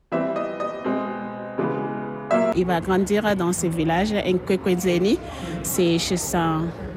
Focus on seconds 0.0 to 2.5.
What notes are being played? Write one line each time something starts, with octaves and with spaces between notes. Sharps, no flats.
E3 G3 C4 E5
D#5
D#5
B2 G#3 C4
C#3 E3 G#3 B3
A#2 F#3 A#3 E5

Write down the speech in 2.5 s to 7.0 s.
il va grandir dans ce village, Nkwekwezeni. C'est chez son,